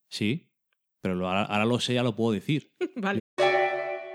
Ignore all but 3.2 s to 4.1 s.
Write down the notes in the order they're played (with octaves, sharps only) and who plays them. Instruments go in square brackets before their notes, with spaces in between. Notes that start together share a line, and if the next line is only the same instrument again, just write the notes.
[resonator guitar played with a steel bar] F#4 D5 E5 G5